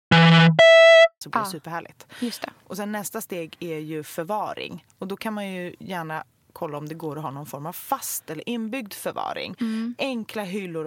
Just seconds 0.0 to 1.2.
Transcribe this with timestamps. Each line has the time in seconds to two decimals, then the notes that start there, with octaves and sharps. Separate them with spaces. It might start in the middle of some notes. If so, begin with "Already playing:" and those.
0.12 E3
0.59 E5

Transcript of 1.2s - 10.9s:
så blir det Ja. superhärligt. Just det. Och sen nästa steg är ju förvaring. Och då kan man ju gärna kolla om det går att ha någon form av fast eller inbyggd förvaring. Mm. Enkla hyllor